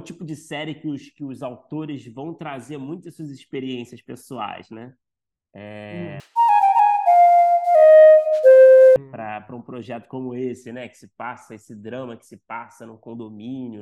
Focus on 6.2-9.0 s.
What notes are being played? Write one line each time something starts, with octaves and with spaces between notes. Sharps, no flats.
A#5
G#5
G5
A#5
G#5
F5
F5
D#5
C5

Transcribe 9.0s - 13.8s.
uhum. para um projeto como esse, né, que se passa, esse drama que se passa no condomínio,